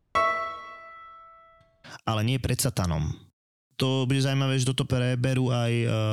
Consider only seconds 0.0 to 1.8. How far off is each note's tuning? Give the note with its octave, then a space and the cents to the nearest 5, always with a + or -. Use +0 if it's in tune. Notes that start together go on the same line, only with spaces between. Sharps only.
E5 +0 C#6 +0